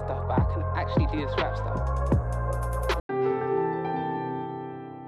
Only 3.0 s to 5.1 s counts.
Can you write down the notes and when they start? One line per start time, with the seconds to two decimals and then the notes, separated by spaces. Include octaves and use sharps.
3.09 C3 G4
3.25 A4
3.30 C3
3.41 G4
3.51 E3
3.57 A5
3.73 C4 A5
3.85 G5
3.94 C3 A5
4.16 C3